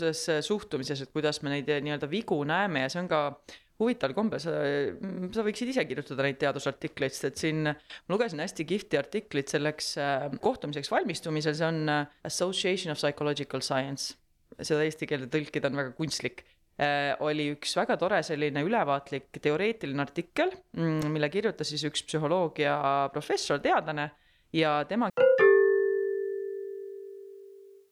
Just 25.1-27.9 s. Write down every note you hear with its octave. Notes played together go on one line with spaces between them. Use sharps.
B4 C5
G4 A4 A6